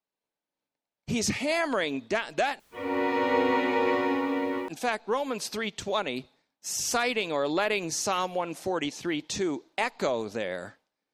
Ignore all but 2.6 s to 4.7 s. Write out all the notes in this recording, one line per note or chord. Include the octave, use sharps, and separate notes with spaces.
C4 C#4 F#4 A#4 B4 D5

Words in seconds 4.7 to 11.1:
In fact, Romans 3:20 citing or letting Psalm 143 2 echo there